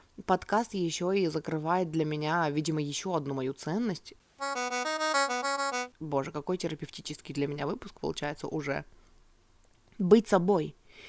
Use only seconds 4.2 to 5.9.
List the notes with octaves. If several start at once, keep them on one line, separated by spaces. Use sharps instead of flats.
C#4
B3
B3
D#4
D#4
C#4
B3
C#4
C#4
B3